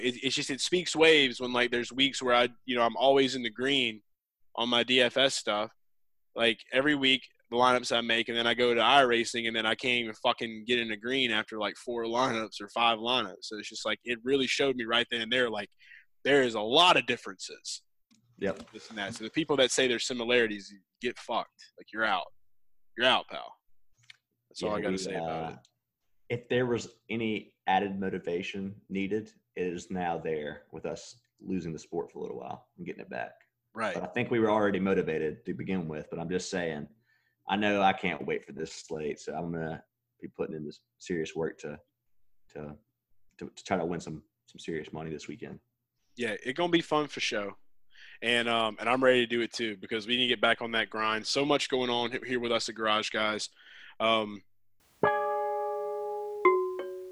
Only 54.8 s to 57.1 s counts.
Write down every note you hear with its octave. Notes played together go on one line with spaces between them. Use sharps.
G#4 D5 G#5
F#4
C#5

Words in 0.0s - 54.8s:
it, it's just it speaks waves when like there's weeks where I you know I'm always in the green on my DFS stuff. Like every week the lineups I make, and then I go to iRacing, and then I can't even fucking get in the green after like four lineups or five lineups. So it's just like it really showed me right then and there, like there is a lot of differences Yep. this and that. So the people that say there's similarities, get fucked. Like you're out. You're out, pal. That's all I got to say about uh, it. If there was any added motivation needed, it is now there with us losing the sport for a little while and getting it back. Right. But I think we were already motivated to begin with. But I'm just saying, I know I can't wait for this slate, so I'm gonna be putting in this serious work to to to, to try to win some some serious money this weekend. Yeah, it's gonna be fun for show. And um and I'm ready to do it too because we need to get back on that grind. So much going on here with us at Garage Guys. Um